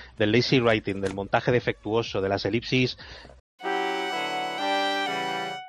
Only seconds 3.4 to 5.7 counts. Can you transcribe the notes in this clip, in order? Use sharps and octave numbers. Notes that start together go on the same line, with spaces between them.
F#3 C#4 E4 G4 F#5
D3 F#3 B3 E4
G3 D4 G4 G5
C#3 E3 G3 F#5